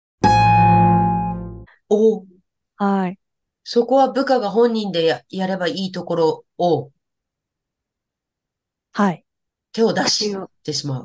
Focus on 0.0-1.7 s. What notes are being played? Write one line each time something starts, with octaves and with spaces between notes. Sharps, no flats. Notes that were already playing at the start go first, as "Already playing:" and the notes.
A1 F3 G#5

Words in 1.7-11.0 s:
お、はい。そこは部下が本人でや、やればいいところをはい。手を出してしまう。